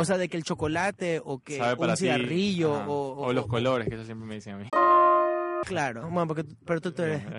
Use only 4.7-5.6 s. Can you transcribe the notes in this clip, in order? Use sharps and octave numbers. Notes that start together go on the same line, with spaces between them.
F4 D#5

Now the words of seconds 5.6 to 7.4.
Claro, bueno, porque pero tú, tú eres-